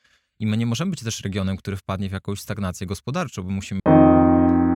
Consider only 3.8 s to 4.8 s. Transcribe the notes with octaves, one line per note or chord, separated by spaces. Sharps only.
F2 D#3 D#5